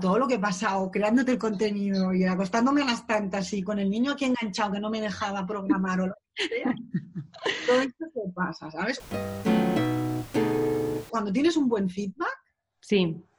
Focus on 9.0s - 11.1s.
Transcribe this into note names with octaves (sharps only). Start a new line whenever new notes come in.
G2 D#5
D#3 F3 F#3 A3 B3 C#4
B2 D#4 E5
D2 B2 D#4 G#4 A4